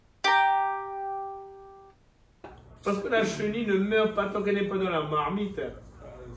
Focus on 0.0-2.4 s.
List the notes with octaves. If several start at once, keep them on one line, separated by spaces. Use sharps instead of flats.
G4 A#5